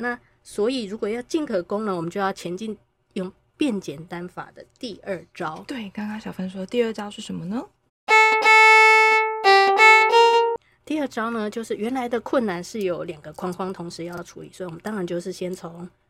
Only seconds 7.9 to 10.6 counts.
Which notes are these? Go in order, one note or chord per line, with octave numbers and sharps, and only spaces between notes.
A4
A4
G4
A4
A#4